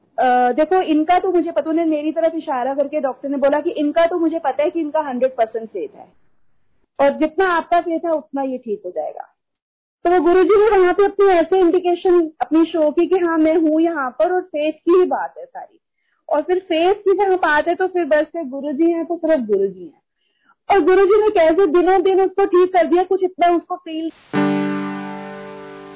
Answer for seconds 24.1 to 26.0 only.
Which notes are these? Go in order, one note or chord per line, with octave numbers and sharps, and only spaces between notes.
D3 G3 D4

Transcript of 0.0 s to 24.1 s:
आ, देखो इनका तो मुझे पता उन्हें मेरी तरफ़ इशारा करके डॉक्टर ने बोला कि इनका तो मुझे पता है कि इनका हंड्रेड परसेंट सेफ़ है। और जितना आपका फेथ है उतना ये ठीक हो जाएगा। तो वो गुरु जी ने वहाँ पे अपनी ऐसे इंडिकेशन अपनी शो की कि हाँ मैं हूँ यहाँ पर और फेथ की ही बात है सारी। और फिर फेथ की जहाँ बात तो फिर बस से गुरु जी है तो सिर्फ़ गुरु जी है। और गुरु जी ने कैसे दिनों दिन उसको ठीक कर दिया, कुछ इतना उसको फील